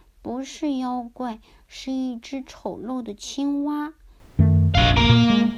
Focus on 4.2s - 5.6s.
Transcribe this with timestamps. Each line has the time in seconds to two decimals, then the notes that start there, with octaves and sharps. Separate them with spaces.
4.39 F#2 D#3 A3
4.75 F1 A#1 D4 F5
4.97 A#3
5.09 A#2
5.30 G#3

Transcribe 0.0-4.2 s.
不是妖怪，是一只丑陋的青蛙。